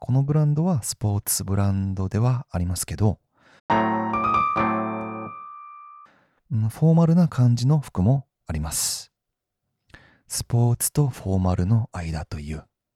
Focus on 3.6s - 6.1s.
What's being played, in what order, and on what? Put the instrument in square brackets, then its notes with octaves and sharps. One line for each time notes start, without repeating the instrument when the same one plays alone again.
[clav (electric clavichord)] A2 F#3 A3 C4 [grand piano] A#5
[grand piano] D6
D#6
D6
[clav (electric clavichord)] A2 F#3 A3 C4 [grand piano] D6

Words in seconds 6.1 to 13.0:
フォーマルな感じの服もあります。スポーツとフォーマルの間という